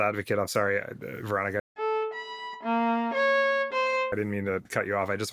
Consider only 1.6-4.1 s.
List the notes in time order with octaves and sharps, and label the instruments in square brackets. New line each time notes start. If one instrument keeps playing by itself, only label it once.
[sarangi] A4
B5
A#3
C#5
C5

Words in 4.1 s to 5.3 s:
I didn't mean to cut you off. I just